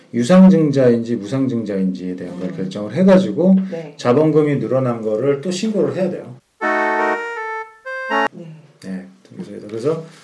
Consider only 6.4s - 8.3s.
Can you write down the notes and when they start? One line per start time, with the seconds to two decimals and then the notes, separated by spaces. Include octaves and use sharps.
6.61 A3 D#4 F#4 A4
6.98 A#4
7.36 A4
7.86 C5
8.10 A3 C#4 A#5